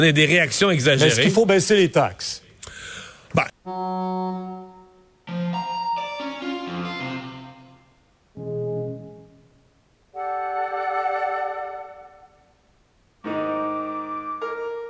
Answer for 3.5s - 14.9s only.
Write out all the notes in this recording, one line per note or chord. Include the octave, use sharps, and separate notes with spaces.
F#3
F3
A#5
D5
C#4
F4
F2
F4
C3
B2 E3 G#3 C#4
G4 A4 D5 F#5
G#2 D#3 D#4 D6
A#4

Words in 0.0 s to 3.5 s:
a des réactions exagérées. Est-ce qu'il faut baisser les taxes? Ben,